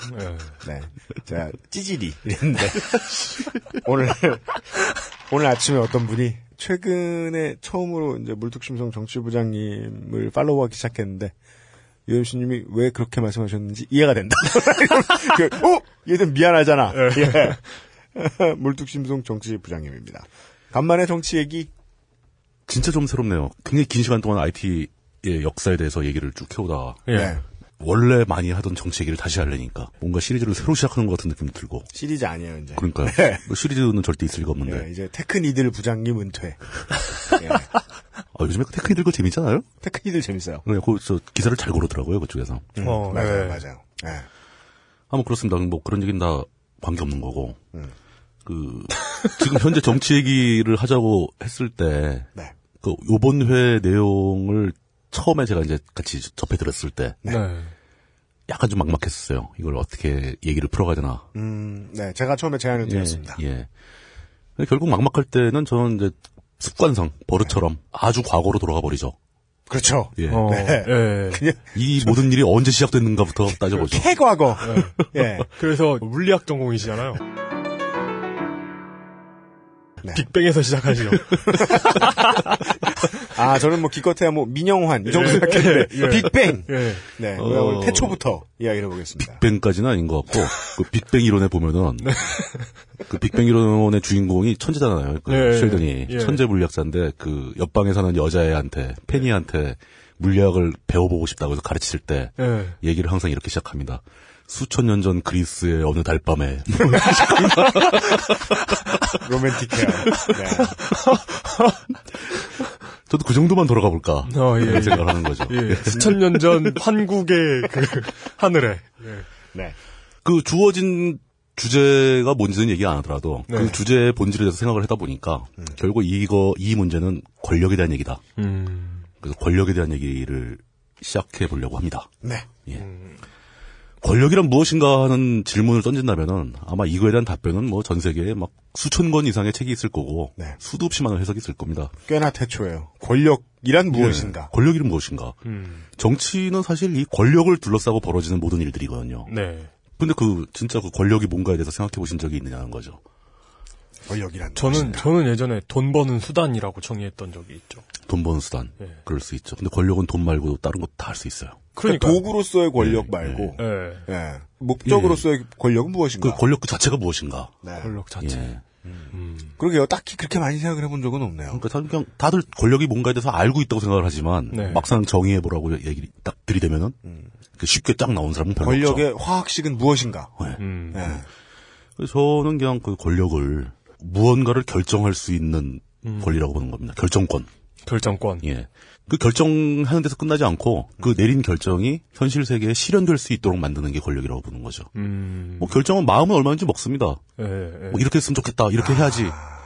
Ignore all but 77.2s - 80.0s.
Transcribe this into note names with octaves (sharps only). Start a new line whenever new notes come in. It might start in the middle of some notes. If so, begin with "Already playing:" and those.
Already playing: A1 A2 F#3 E4
C#5
E2 D3 F#3 D5
D5
C#5
E2 B2 F#3 B4
A4
F#4
F#2 D3 F#3 E4